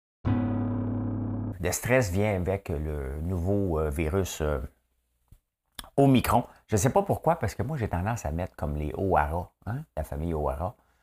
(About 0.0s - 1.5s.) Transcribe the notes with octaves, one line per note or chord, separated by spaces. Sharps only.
F#1 G#2 B3 C#4